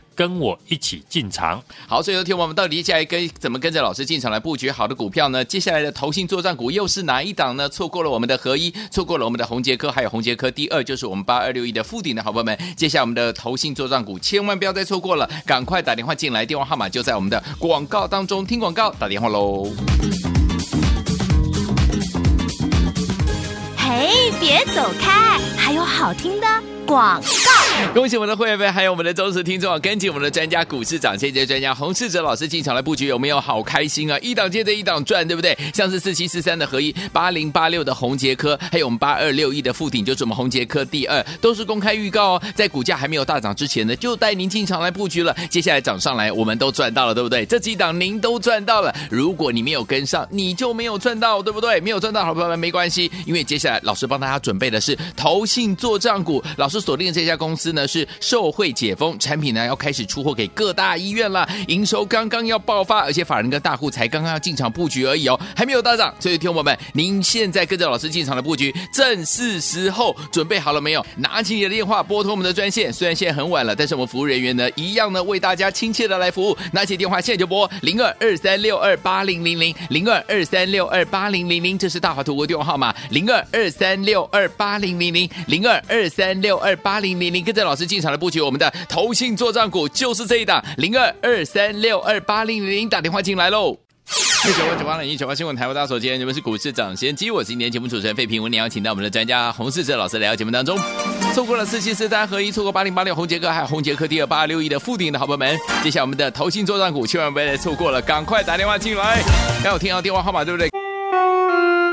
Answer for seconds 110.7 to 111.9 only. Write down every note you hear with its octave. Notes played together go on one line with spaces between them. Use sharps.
G4
F#4
F4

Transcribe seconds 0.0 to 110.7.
跟我一起进场。好，所以有听我们到底接下来跟怎么跟着老师进场来布局好的股票呢？接下来的投信作战股又是哪一档呢？错过了我们的合一，错过了我们的宏杰科，还有宏杰科第二就是我们八二六一的附顶的好朋友们。接下来我们的投信作战股千万不要再错过了，赶快打电话进来，电话号码就在我们的广告当中，听广告打电话喽。嘿，别走开，还有好听的广告。恭喜我们的会员们，还有我们的忠实听众啊！跟紧我们的专家股市涨谢谢专家洪世哲老师进场来布局，有没有好开心啊？一档接着一档赚，对不对？像是四七四三的合一，八零八六的宏杰科，还有我们八二六一的富鼎，就是我们宏杰科第二，都是公开预告哦。在股价还没有大涨之前呢，就带您进场来布局了。接下来涨上来，我们都赚到了，对不对？这几档您都赚到了。如果你没有跟上，你就没有赚到，对不对？没有赚到，好朋友们没关系，因为接下来老师帮大家准备的是投信作帐股，老师锁定的这家公司。呢是受惠解封，产品呢要开始出货给各大医院了，营收刚刚要爆发，而且法人跟大户才刚刚要进场布局而已哦，还没有大涨。所以听我们，您现在跟着老师进场的布局正是时候，准备好了。没有？拿起你的电话拨通我们的专线，虽然现在很晚了，但是我们服务人员呢一样呢为大家亲切的来服务。拿起电话现在就拨零二二三六二八零零零零二二三六二八零零零，这是大华图国电话号码零二二三六二八零零零零二二三六二二八零零零跟着。老师进场的布局，我们的投信作战股就是这一档零二二三六二八零零零，打电话进来喽！一九八九八零一九八新闻台，我大所见，你们是股市涨先机，我是今天节目主持人费平，我们邀请到我们的专家洪世哲老师来到节目当中。错过了四七四三合一，错过八零八六红杰哥，还有宏捷科第二八六一的富鼎的好朋友们，接下来我们的投信作战股千万不要错过了，赶快打电话进来！刚有听到电话号码对不对？